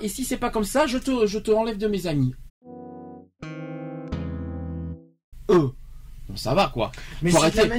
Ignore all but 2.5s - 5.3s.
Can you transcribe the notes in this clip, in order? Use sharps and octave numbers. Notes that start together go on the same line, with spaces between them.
F#2 E3 B3
D#3 E3 C4
E2 C#3 G#3